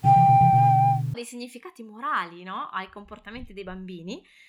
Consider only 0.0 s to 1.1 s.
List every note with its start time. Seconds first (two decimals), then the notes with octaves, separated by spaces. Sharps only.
0.04 B2 D3 G5
0.16 C3 E3
0.28 B2 D3
0.41 C3 E3
0.53 B2 D3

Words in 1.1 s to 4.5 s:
dei significati morali no? ai comportamenti dei bambini